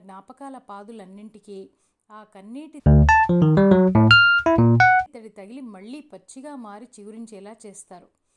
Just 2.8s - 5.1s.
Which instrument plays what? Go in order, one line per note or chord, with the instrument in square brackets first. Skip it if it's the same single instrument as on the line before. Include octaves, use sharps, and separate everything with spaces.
[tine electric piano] D2
A5
F3
D#3
G3
F#3
A2
F6
E4
A#2
F#5